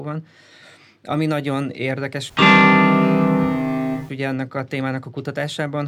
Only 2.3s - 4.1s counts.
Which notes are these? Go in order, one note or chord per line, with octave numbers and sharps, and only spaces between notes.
C3 D#3 E3 G3 D4 G4 D6